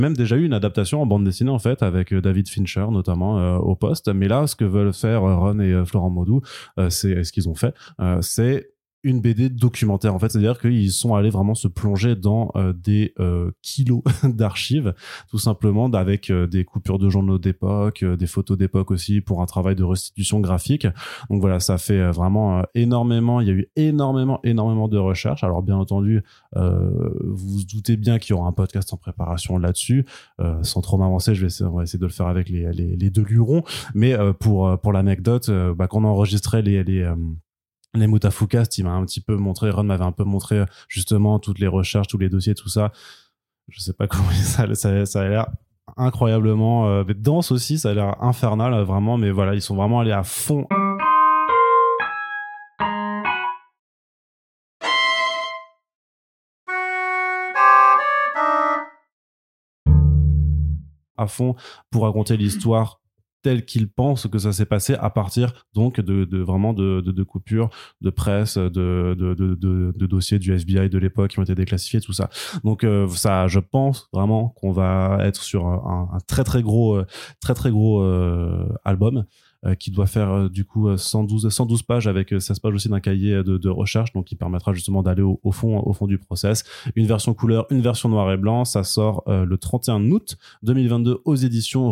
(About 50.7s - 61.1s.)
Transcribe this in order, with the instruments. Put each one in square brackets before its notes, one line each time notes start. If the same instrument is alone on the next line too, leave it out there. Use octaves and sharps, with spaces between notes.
[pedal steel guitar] G3
D#4 C6
A#4 C5 C6
G#5 E6
G#3 A#5
F#4 G#5 B5
[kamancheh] E5 C6
[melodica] F#4 C#6
G4 C5 C#5 G#5
C#5 D5
D4 D#4 E5
[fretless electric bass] D#2 D3 F3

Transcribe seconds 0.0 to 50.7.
même déjà eu une adaptation en bande dessinée en fait avec David Fincher notamment au poste. Mais là, ce que veulent faire Ron et Florent euh, c'est ce qu'ils ont fait, c'est une BD documentaire en fait, c'est-à-dire qu'ils sont allés vraiment se plonger dans euh, des euh, kilos d'archives, tout simplement avec euh, des coupures de journaux d'époque, euh, des photos d'époque aussi pour un travail de restitution graphique. Donc voilà, ça fait euh, vraiment euh, énormément. Il y a eu énormément, énormément de recherches. Alors bien entendu, vous vous doutez bien qu'il y aura un podcast en préparation là-dessus. Sans trop m'avancer, je vais essayer, on va essayer de le faire avec les, les, les deux lurons. Mais pour pour l'anecdote, bah, quand on enregistrait les les les Mutafucast, il m'a un petit peu montré, Ron m'avait un peu montré euh, justement toutes les recherches, tous les dossiers, tout ça. Je sais pas comment ça, ça, ça a l'air incroyablement euh, dense aussi, ça a l'air infernal euh, vraiment, mais voilà, ils sont vraiment allés à fond,